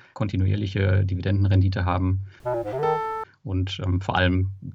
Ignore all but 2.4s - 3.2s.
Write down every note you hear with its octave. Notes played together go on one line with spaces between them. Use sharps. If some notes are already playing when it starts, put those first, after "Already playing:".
B2
A#2
G#2
C3
D3
D#3 A4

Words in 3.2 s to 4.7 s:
und ähm, vor allem